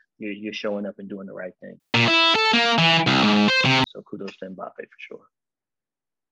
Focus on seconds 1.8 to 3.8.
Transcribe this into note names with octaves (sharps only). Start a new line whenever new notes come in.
A#2
E4
A4
A#3
E3
C2
G#2
C5
C3